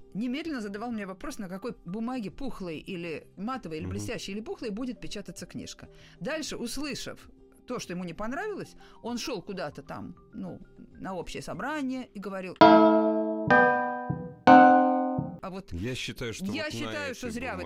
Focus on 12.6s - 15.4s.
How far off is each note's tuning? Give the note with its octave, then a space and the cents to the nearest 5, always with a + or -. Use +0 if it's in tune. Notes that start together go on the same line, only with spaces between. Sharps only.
A3 -15 E4 -35 F5 +0
B3 +0 D5 +45 G5 +5
C4 +0 D#4 -35 F#5 +0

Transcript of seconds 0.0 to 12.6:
немедленно задавал мне вопрос, на какой бумаге пухлой или матовой, или блестящей, или пухлой будет печататься книжка. Дальше, услышав то, что ему не понравилось, он шел куда-то там, ну, на общее собрание и говорил,